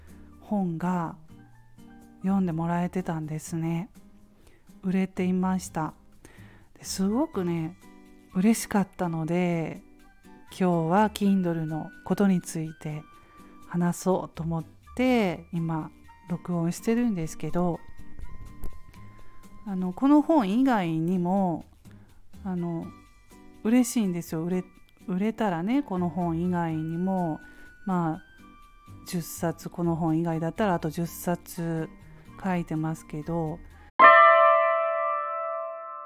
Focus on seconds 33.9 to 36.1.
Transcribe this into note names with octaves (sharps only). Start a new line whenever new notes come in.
D5 E5 C6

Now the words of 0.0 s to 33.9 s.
本が読んでもらえてたんですね。売れていました。すごくね嬉しかったので 今日は Kindle のことについて 話そうと思って今録音してるんですけどあのこの本以外にもあの嬉しいんですよ。売れ売れたらねこの本以外にもまあ 10冊この本以外だったらあと10冊 書いてますけど